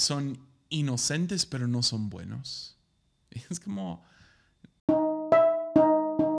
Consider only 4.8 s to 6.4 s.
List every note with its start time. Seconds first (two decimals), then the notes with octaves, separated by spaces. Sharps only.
4.89 D#4
5.32 E5
5.76 D#4
6.19 D#4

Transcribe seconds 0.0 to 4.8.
son inocentes, pero no son buenos. Es como,